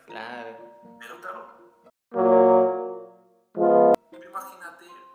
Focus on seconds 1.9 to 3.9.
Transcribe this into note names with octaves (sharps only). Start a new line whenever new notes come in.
A#2 F#3 A#3
F3 G#3 B3 F4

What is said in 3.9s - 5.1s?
imagínate,